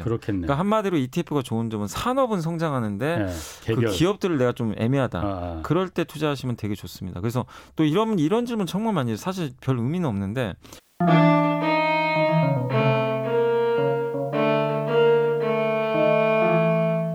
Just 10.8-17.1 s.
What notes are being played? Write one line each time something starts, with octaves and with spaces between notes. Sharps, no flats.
F3
E3 D4
D#4
D#3
E3
C#3
B2
C3 A3
C#3
C3
A#3
C#3
C#3
D3 A3
A#3
A3
D#3
F3
E3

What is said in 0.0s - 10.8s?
그렇겠네. 그러니까 한마디로 ETF가 좋은 점은 산업은 성장하는데 네, 그 기업들을 내가 좀 애매하다. 아, 아. 그럴 때 투자하시면 되게 좋습니다. 그래서 또 이런 이런 질문 정말 많이 해요. 사실 별 의미는 없는데